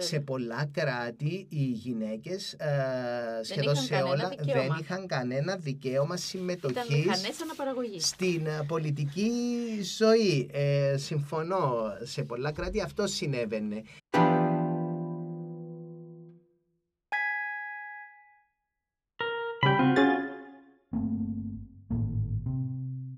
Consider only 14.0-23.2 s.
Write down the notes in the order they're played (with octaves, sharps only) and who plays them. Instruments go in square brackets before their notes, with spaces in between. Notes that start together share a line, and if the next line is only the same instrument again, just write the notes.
[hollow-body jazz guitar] E3 F3 B3 D4 G4 B4
[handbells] G#5 G#6 B6
[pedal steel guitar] A#4
[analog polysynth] C#3 G3 [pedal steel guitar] G5 B5
[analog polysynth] C4 [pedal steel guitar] F4 F#4
[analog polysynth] C#4 G#4 A6
[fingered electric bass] G1 A3 A#3 C4
G#1 A2 A#3
C3